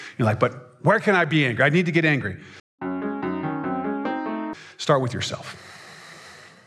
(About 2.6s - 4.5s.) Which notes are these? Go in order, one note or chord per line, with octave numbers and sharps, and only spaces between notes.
F#2 C#4
G#3 C#4
F#2 D#4
D#3 C#4
F#2 C4
G#3 C#4
C4 D#4
A3